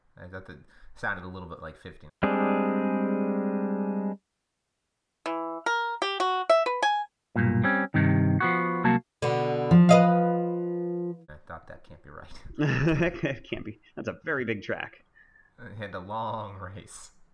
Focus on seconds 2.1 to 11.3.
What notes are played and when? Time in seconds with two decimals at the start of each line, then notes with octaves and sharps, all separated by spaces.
2.23 G3 G#3 C4 D4 G#4
5.26 E3
5.66 A#4
6.02 G4
6.20 F#4
6.50 E5
6.66 B4
6.82 G#5
7.36 B1 G2 A#2
7.64 G3 C4 C#4
7.94 G2 C3 D#3
8.40 F3 B3 F#4
8.84 C2 F#3 A#3 F#4 A5
9.22 B2 D3
9.71 F3
9.89 B4 D#5 F5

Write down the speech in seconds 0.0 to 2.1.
I thought that sounded a little bit like 15.